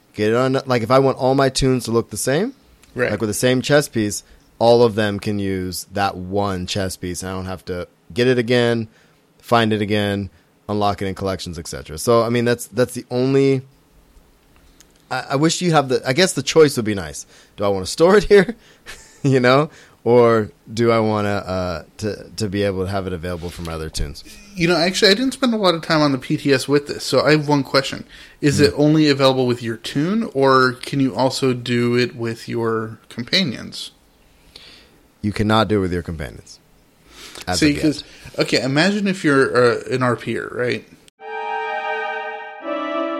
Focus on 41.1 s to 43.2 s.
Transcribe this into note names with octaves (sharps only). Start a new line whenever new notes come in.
A4 D#5 G5 G#5 A#5
C#4 D#4 E4 C#5 D5 E5